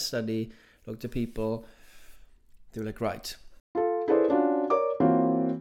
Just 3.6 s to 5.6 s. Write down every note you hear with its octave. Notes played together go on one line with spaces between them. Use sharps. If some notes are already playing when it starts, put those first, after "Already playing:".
F4 A4
E4 G#4 A4 B4 C5 D5
C#4 D4 F4 F#4
A#4 C#5 D5 D6
E3 A#3 C4 F4 F#4 C#5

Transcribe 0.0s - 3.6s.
study, looked at people. They were like, right,